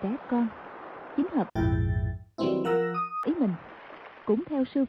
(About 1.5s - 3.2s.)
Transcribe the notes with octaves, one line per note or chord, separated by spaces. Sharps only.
A#1 F2 G#2 E4 G5 A6
D#3 F#3 G3 B3 C4 E4
F3 A#4 F#5 E6 A#6
D#6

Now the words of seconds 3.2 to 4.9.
ý mình, cũng theo sư